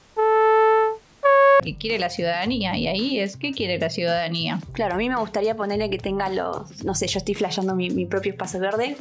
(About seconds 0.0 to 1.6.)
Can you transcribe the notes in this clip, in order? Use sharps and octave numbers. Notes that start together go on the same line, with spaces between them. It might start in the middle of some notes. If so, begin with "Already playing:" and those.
A4
C#5